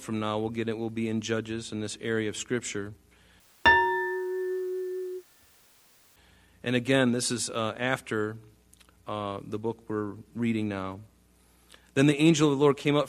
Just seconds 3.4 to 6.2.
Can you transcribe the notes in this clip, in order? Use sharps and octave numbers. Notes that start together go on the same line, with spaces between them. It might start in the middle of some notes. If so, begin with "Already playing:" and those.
F#4 A#5 A6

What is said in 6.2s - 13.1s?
and again, this is uh, after uh, the book we're reading now. Then the angel of the Lord came up